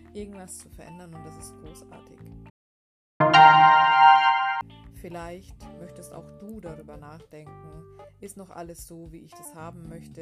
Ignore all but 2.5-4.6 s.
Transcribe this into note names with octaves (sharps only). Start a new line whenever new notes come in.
D#3 F4
G5 A#5 C6 F6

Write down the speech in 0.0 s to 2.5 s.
irgendwas zu verändern und das ist großartig.